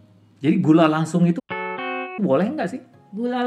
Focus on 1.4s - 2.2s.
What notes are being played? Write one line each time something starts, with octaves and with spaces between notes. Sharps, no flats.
F#3 A4
C4 F#4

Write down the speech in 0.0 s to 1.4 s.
Jadi gula langsung itu